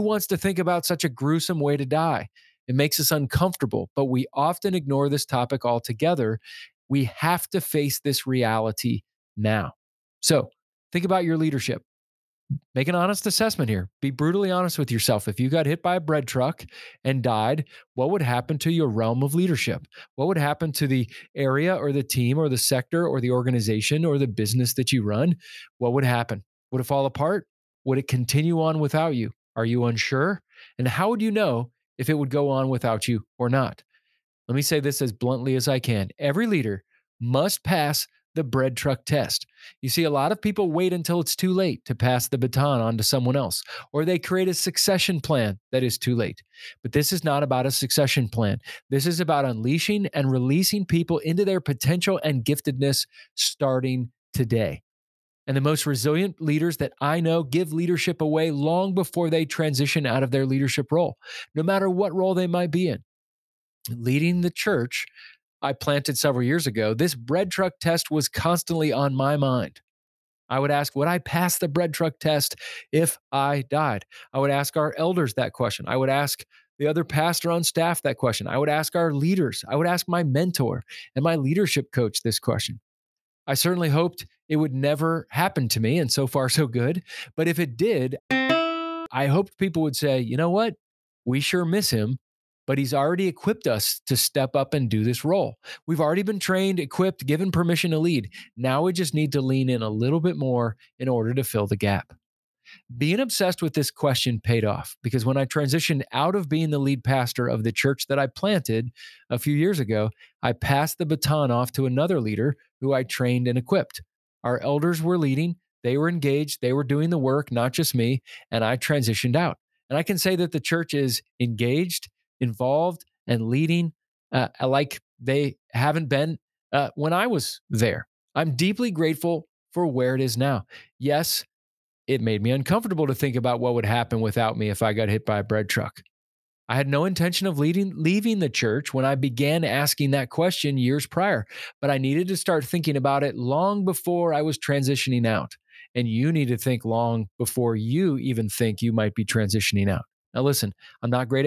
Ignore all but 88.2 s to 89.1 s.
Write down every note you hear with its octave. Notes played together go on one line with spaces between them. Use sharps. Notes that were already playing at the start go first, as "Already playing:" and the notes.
C4
E4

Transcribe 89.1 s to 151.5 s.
I hoped people would say, you know what? We sure miss him, but he's already equipped us to step up and do this role. We've already been trained, equipped, given permission to lead. Now we just need to lean in a little bit more in order to fill the gap. Being obsessed with this question paid off because when I transitioned out of being the lead pastor of the church that I planted a few years ago, I passed the baton off to another leader who I trained and equipped. Our elders were leading, they were engaged, they were doing the work, not just me, and I transitioned out. And I can say that the church is engaged involved and leading uh, like they haven't been uh, when I was there. I'm deeply grateful for where it is now. Yes, it made me uncomfortable to think about what would happen without me if I got hit by a bread truck. I had no intention of leading, leaving the church when I began asking that question years prior, but I needed to start thinking about it long before I was transitioning out. And you need to think long before you even think you might be transitioning out. Now, listen, I'm not great